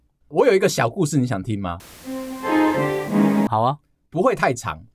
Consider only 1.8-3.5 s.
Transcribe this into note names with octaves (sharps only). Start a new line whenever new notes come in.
C4
D#4 F4 G#4 A4 C5
D3 G4
D#3 E3 G#3 A#3 C#4 D#4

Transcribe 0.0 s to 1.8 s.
我有一个小故事，你想听吗？